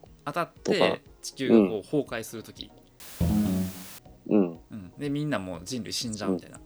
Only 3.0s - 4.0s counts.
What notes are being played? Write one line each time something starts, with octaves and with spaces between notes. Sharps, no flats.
E2
G#2
G#3
F#2